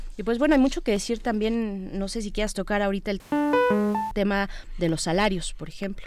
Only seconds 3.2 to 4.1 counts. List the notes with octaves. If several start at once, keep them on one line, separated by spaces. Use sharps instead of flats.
D4
B4
G#3
A5